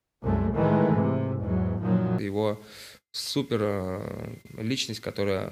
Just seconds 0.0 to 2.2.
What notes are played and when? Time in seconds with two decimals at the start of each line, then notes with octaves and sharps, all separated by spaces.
0.23 C2 F#2 G#3 A3
0.55 A2 D#3 E3 G#3 A3
0.91 G#2 C3
1.43 E2 G#2 F#3
1.83 F#2 A#2 D#3 F3 F#3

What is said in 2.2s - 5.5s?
его супер э, личность, которая